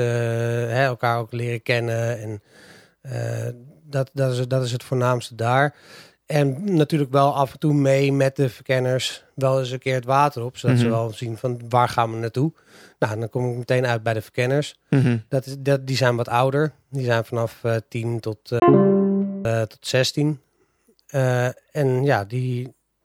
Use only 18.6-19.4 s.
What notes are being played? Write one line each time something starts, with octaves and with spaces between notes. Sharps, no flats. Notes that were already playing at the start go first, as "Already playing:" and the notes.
F4
C#3
G3